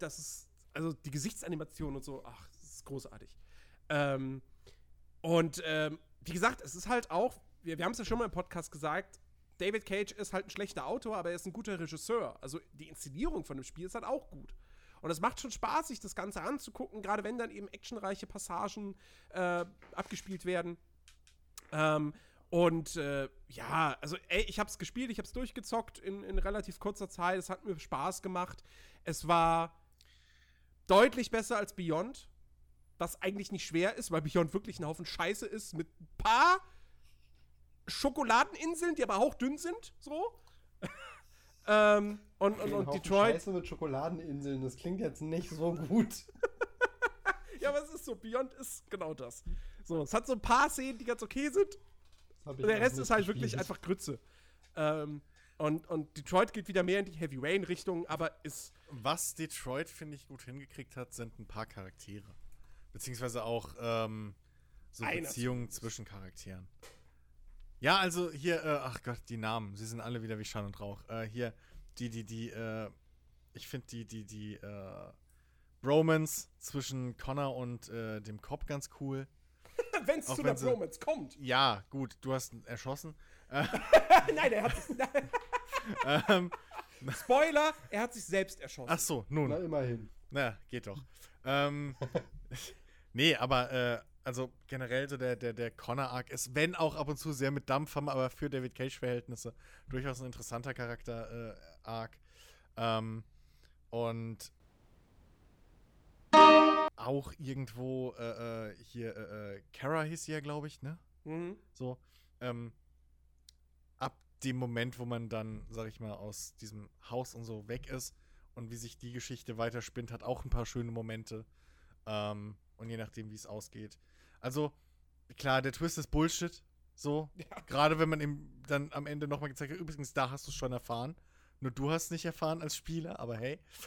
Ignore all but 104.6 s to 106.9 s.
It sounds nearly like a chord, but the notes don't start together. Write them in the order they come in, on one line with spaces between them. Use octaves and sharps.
D#4 G4 D#5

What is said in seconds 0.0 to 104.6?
das ist, also die Gesichtsanimation und so, ach, das ist großartig. Ähm, und ähm, wie gesagt, es ist halt auch, wir, wir haben es ja schon mal im Podcast gesagt, David Cage ist halt ein schlechter Autor, aber er ist ein guter Regisseur. Also die Inszenierung von dem Spiel ist halt auch gut. Und es macht schon Spaß, sich das Ganze anzugucken, gerade wenn dann eben actionreiche Passagen äh, abgespielt werden. Ähm, und äh, ja, also ey, ich hab's gespielt, ich hab's durchgezockt in, in relativ kurzer Zeit. Es hat mir Spaß gemacht. Es war deutlich besser als Beyond, was eigentlich nicht schwer ist, weil Beyond wirklich ein Haufen Scheiße ist mit ein paar Schokoladeninseln, die aber auch dünn sind, so. ähm, und, und, und Detroit. Scheiße mit Schokoladeninseln, das klingt jetzt nicht so gut. ja, aber es ist so, Beyond ist genau das. So, es hat so ein paar Szenen, die ganz okay sind der Rest ist halt gespielt. wirklich einfach Grütze. Ähm, und, und Detroit geht wieder mehr in die Heavy Rain-Richtung, aber ist. Was Detroit, finde ich, gut hingekriegt hat, sind ein paar Charaktere. Beziehungsweise auch ähm, so Einer Beziehungen zwischen Charakteren. Ja, also hier, äh, ach Gott, die Namen, sie sind alle wieder wie Schall und Rauch. Äh, hier, die, die, die, äh, ich finde die, die, die, äh, Bromance zwischen Connor und äh, dem Cop ganz cool. wenn es zu einer Bromance kommt. Ja, gut, du hast ihn erschossen. Nein, er hat sich. ähm, Spoiler, er hat sich selbst erschossen. Ach so, nun. Na, immerhin. Na, geht doch. ähm, nee, aber äh, also generell so der, der, der Connor-Arc ist, wenn auch ab und zu sehr mit Dampf haben, aber für David Cage-Verhältnisse durchaus ein interessanter Charakter-Arc. Äh, ähm, und